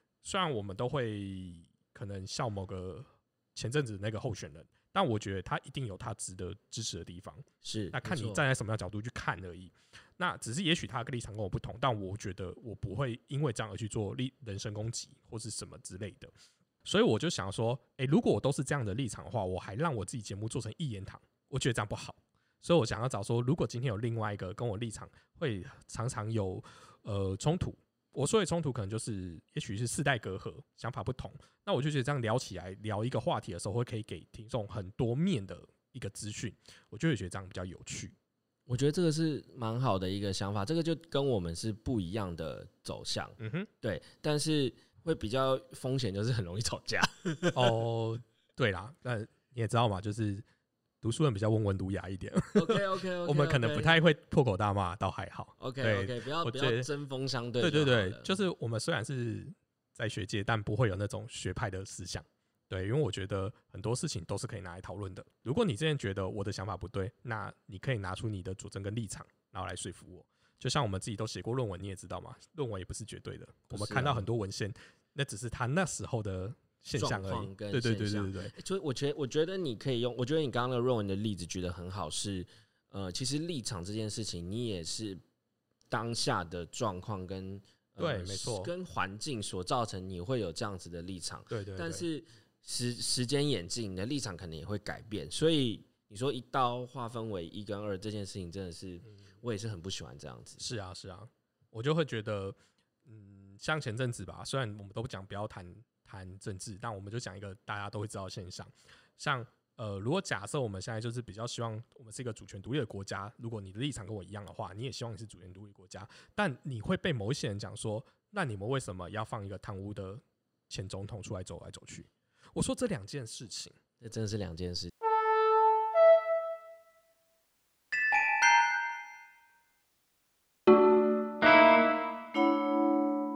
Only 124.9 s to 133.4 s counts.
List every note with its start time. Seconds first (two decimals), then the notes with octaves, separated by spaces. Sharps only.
125.04 A4
125.94 E5
127.92 A6 B6 E7
128.12 G#5 A5 D7 D#7
128.42 A#5 F#6 G6 C7 G7
130.67 A3 D4 F#4
131.42 A#3 D#4 E4 E5 F#6
132.34 A3 D4 E4 C#5 F#5 B5